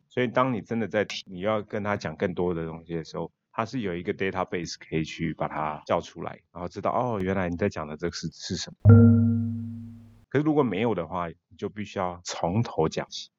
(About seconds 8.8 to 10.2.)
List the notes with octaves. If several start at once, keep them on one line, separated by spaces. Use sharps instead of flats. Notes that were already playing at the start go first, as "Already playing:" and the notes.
G#2 A#3